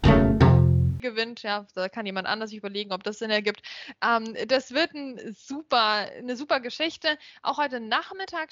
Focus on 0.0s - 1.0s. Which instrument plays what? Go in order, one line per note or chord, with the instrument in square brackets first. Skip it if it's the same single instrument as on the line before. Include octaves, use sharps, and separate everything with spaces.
[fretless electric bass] E1 F#2 C#3 A3
F2 C3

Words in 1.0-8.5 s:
gewinnt. Ja, da kann jemand anders sich überlegen, ob das Sinn ergibt. Ähm, das wird ein super, eine super Geschichte. Auch heute Nachmittag